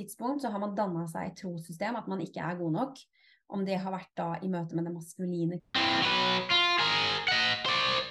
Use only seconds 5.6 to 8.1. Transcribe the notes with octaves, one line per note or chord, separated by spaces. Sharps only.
E3 C4
F#3 B4
F4
G#4 A#4
D#5 F#5
C5 D5